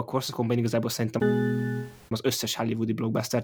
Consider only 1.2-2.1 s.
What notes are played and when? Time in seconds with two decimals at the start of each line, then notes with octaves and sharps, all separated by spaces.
1.21 B2 G#3 G#4 F#6 A6